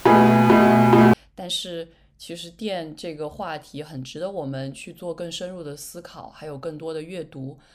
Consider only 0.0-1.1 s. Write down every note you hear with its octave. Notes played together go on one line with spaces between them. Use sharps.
B2 A3 G#4 B4
B2 A3
B2
A3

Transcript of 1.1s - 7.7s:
但是其实电这个话题很值得我们去做更深入的思考，还有更多的阅读。